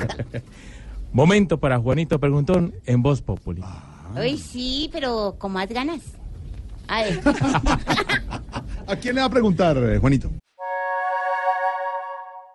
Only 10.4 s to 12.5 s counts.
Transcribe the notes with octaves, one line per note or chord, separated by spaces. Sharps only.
C#5 F#5 A#5 C#6